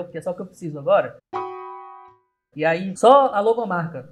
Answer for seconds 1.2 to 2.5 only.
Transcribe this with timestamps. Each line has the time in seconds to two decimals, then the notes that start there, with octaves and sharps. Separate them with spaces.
1.33 F#4 G5 B5 C#6 D#6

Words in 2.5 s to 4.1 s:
E aí, só a logomarca.